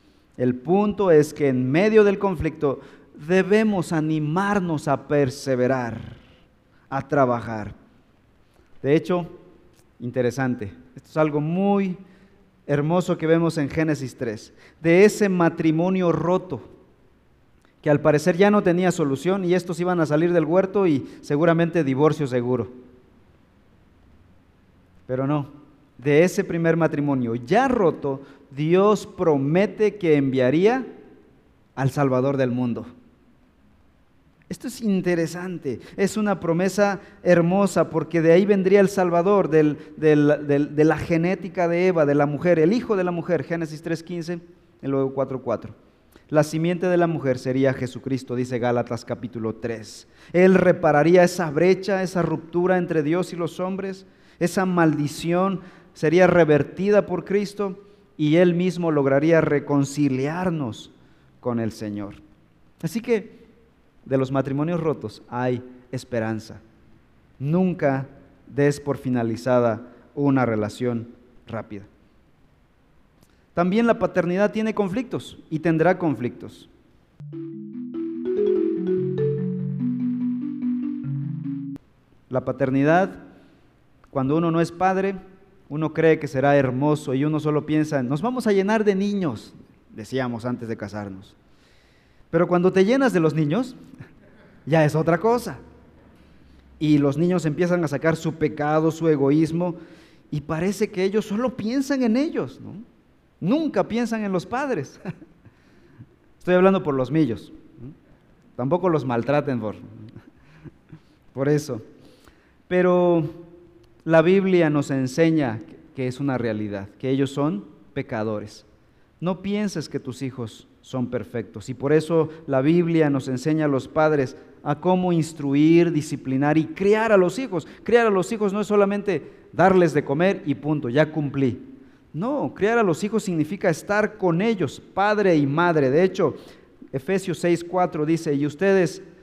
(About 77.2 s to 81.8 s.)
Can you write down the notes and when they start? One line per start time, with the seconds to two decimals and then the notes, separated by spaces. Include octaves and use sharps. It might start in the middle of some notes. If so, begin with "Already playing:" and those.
Already playing: D3
77.33 D4 E4
77.53 G#3
77.73 B3
77.94 D4 E4
78.15 B3
78.25 F#4
78.35 G#3 G#4
78.47 F#4
78.56 A3 E4
78.77 F#3
78.87 F#4
78.97 C#3
79.18 C#3 A4
79.38 F#3
79.59 C#3
79.80 B3
80.00 B3
80.21 B3
80.42 D4
80.62 B3
80.83 D4
81.04 C#3
81.23 E3
81.44 C#4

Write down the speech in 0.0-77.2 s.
El punto es que en medio del conflicto debemos animarnos a perseverar, a trabajar. De hecho, interesante, esto es algo muy hermoso que vemos en Génesis 3, de ese matrimonio roto que al parecer ya no tenía solución y estos iban a salir del huerto y seguramente divorcio seguro. Pero no, de ese primer matrimonio ya roto, Dios promete que enviaría al Salvador del mundo. Esto es interesante, es una promesa hermosa porque de ahí vendría el Salvador, de la genética de Eva, de la mujer, el hijo de la mujer, Génesis 3.15 y luego 4.4. La simiente de la mujer sería Jesucristo, dice Gálatas capítulo 3. Él repararía esa brecha, esa ruptura entre Dios y los hombres, esa maldición sería revertida por Cristo y Él mismo lograría reconciliarnos con el Señor. Así que de los matrimonios rotos hay esperanza. Nunca des por finalizada una relación rápida. También la paternidad tiene conflictos y tendrá conflictos.